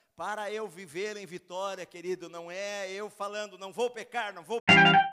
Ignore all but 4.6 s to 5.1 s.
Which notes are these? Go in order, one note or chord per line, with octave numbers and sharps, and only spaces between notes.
E3 G3 C#4 F5
G5
F5
G5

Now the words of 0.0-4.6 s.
Para eu viver em vitória, querido, não é eu falando, não vou pecar, não vou